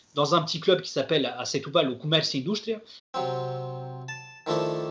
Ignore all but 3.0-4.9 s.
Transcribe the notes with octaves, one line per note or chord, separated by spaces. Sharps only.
C3 F#3 C4
A5
D#3 F3 A3 D4 E4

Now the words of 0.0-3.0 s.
dans un petit club qui s'appelle à Setúbal, au Comerç Industria,